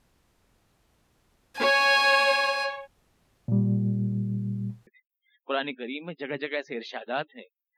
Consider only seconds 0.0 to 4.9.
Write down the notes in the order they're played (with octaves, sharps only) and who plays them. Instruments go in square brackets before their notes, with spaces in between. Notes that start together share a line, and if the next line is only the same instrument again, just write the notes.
[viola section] C#5 [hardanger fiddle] G#5
[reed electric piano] A#2 G3